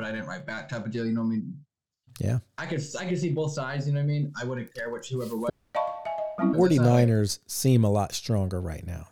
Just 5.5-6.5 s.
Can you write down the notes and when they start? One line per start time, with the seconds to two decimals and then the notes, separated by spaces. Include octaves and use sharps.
5.75 D5 D#5 F5 A5 B5 C#6
5.87 C#6
6.05 E5 G#5
6.18 D#5
6.38 F#3 G3 C4 C#4 E4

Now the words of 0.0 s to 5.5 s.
but I didn't write back type of deal. You know what I mean? Yeah. I could I could see both sides. You know what I mean? I wouldn't care which whoever was.